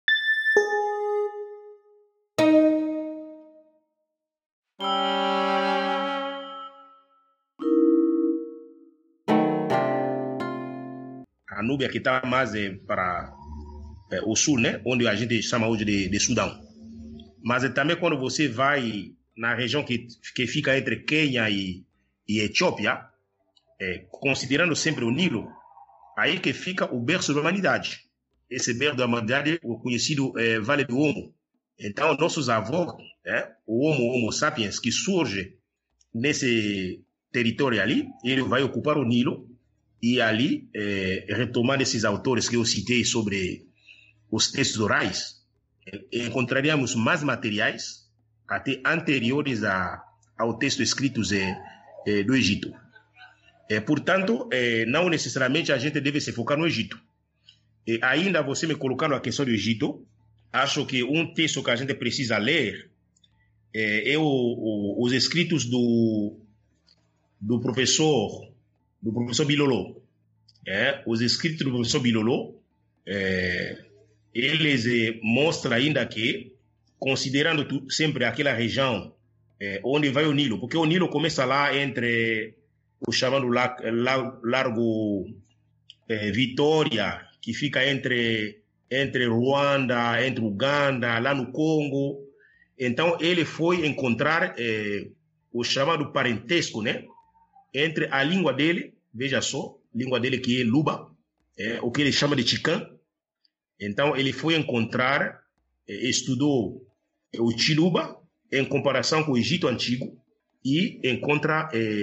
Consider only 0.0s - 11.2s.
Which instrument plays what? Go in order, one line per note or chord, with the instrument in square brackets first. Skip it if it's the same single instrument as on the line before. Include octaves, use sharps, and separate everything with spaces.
[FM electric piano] A6
G#4
[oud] D#4
[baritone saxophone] G3 [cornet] C#4 [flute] G5 [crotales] E6 G7
[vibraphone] C#4 D#4 E4 A#4
[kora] D#3 F#3 A3 B4
C3 D4 F4 G4
F4